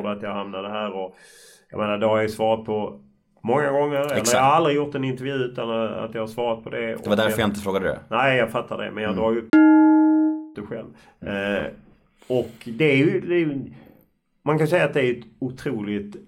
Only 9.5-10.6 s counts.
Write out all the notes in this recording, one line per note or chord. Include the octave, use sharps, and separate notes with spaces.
D#4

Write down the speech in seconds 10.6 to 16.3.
det själv. Eh, och det är ju... Det är man kan säga att det är ett otroligt